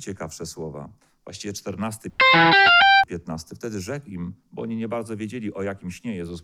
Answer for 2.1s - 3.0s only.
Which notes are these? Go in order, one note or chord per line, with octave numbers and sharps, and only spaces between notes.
C5
E3
G4
F5
G5